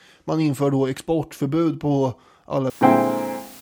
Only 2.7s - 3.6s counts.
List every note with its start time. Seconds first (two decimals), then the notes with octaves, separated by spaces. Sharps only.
2.81 A#2 D3 G#3 C4 E4 G5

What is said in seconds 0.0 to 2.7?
Man inför då exportförbud på alla